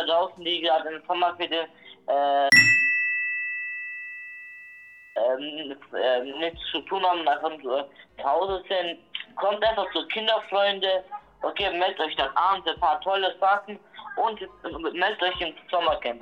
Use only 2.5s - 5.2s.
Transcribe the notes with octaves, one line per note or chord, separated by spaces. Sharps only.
B6 E7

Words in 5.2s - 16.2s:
äh, nichts zu tun haben, einfach nur zu Hause sind, kommt einfach zu Kinderfreunde, okay, meldet euch dann abends ein paar tolle Sachen und äh, meldet euch im Sommercamp